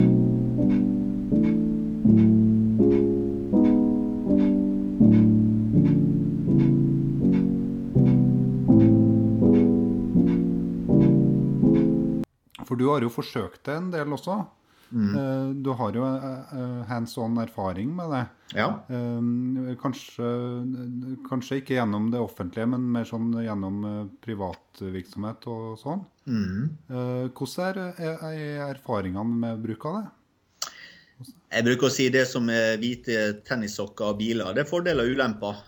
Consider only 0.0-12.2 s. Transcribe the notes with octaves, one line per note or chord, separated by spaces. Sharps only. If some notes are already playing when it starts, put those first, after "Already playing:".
Already playing: B2 F#3 A3 C4 D#4
G3 B3 D4
E3 A3 D4
A2 F#3 A3
G#3 C#4 F4 G#4
G#3 B3 D#4
G3 B3 D4
A2 F#3 A3 D4
D3 F3 A3 C#4
C#3 E3 G3 B3 E4
F#3 A#3 C#4
C3 E3 G3 B3
A2 E3 G#3 C4 E4
G3 B3 E4 G#4
F3 A#3 C#4 F4
C#3 E3 G3 A#3 C#4
E3 A3 C4 E4 G#4